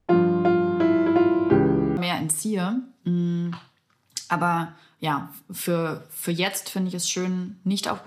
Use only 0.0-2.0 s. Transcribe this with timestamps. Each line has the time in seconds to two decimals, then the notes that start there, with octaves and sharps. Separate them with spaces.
0.09 G2 F3 F4
0.45 F4
0.80 E4
1.06 E4
1.16 F4
1.50 C#2 C#3 E3 G4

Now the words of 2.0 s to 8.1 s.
mehr entziehe. Aber ja, für, für jetzt finde ich es schön, nicht auf